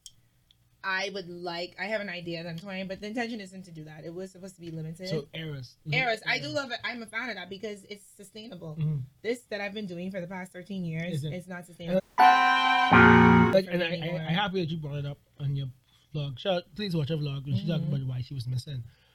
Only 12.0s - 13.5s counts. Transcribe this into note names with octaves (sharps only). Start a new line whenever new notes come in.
C4 F#5 G5 A5 B5
F2 A#2 F3 F#4 G#4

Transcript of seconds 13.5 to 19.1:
like, for and I. I'm happy that you brought it up on your vlog. Shout, please watch her vlog when she talked Mhm. about why she was missing.